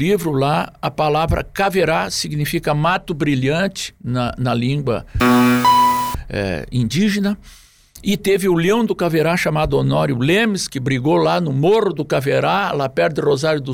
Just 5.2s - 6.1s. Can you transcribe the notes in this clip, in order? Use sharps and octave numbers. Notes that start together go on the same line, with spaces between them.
B2
B5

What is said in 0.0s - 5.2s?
livro lá, a palavra caverá significa mato brilhante na, na língua